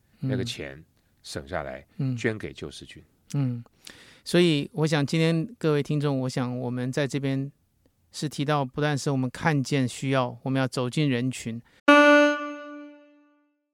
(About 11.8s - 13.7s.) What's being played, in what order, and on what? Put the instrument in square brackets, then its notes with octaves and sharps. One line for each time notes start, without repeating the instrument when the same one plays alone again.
[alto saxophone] D4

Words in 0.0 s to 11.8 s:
那个嗯钱省下来，嗯捐给救世军。嗯，所以我想今天各位听众，我想我们在这边是提到，不但是我们看见需要，我们要走进人群，